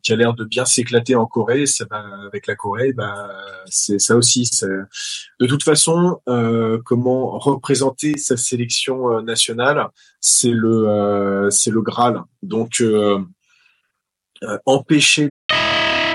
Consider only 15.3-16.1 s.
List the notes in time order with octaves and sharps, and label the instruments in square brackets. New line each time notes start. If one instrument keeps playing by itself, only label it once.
[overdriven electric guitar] E4 D#5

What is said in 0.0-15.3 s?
qui a l'air de bien s'éclater en Corée, ça va, avec la Corée, bah, c'est ça aussi. De toute façon, euh, comment représenter sa sélection euh, nationale, c'est le, euh, c'est le Graal. Donc, empêcher